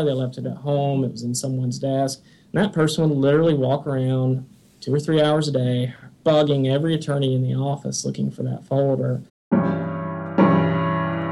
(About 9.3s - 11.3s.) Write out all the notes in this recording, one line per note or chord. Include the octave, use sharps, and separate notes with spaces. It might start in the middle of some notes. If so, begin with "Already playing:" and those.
G2 E3 G3 C#4
G2 E3 G3 C#4